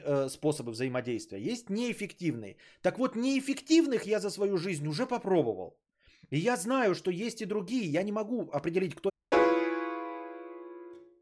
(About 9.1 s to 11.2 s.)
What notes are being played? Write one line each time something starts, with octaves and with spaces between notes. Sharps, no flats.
E4 F4 G#4 B4 C#5